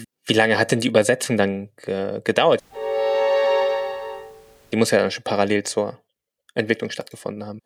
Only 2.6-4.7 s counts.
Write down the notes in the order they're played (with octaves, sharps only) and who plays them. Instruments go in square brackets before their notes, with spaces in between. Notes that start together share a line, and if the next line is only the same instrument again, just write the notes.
[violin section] G4 A4 C#5 A#5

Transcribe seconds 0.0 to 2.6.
Mhm. Wie lange hat denn die Übersetzung dann äh, gedauert?